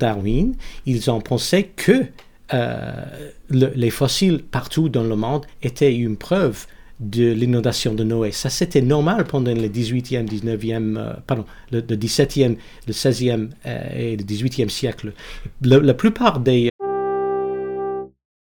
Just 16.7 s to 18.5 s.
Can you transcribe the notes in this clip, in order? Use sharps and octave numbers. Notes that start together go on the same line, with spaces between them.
C2 G4